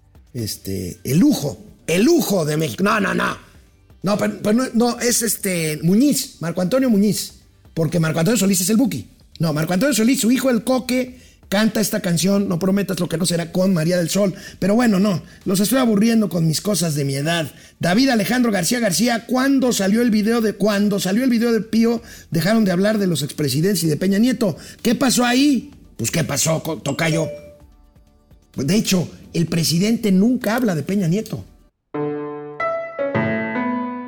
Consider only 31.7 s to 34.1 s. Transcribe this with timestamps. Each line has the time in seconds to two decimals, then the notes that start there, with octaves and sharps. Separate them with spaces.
31.94 D3
32.60 E5
32.99 C#4
33.15 A2
33.55 B3